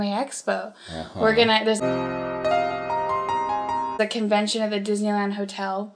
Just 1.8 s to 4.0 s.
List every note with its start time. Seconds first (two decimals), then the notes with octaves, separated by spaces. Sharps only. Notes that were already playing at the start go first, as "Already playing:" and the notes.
Already playing: C2 C3 F3 D#5
2.45 D#5
2.51 F5
2.70 F5
2.90 A#5
3.09 C6
3.29 A#5
3.49 G#5
3.69 A#5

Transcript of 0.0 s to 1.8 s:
expo. Uh-huh. We're gonna there's